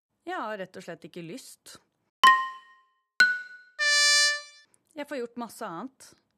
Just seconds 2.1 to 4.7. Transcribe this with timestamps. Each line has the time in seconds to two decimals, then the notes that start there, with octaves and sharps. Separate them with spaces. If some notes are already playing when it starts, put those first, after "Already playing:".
2.24 C6 A#6
3.20 F#6
3.81 D5